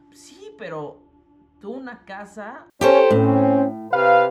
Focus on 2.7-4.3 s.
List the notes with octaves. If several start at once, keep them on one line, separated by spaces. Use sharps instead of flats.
C#4 G4 A4 C5
A2 C4 C#4
C3 B4 F5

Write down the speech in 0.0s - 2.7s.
Sí, pero tú una casa